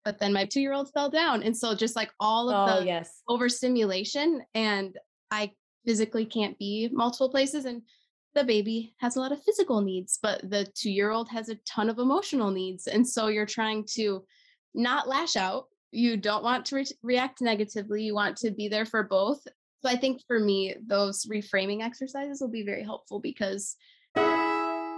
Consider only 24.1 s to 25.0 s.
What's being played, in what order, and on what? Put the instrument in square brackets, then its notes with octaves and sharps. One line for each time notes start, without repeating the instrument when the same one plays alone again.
[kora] E4 G#4 F#5 [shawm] E5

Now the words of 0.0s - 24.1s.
But then my two year old fell down. And so just like all of oh, the yes. overstimulation, and I physically can't be multiple places. And the baby has a lot of physical needs, but the two year old has a ton of emotional needs. And so you're trying to not lash out. You don't want to re- react negatively. You want to be there for both. So I think for me, those reframing exercises will be very helpful because